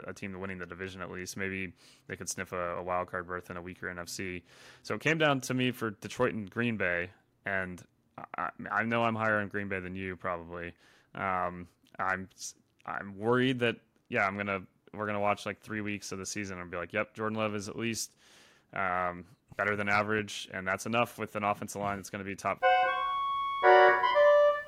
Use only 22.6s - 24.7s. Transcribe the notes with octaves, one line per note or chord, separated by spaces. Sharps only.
C5 F#5
C#6
F#4 A#4 C#5 D5 F#5 B5
B5 C6
D5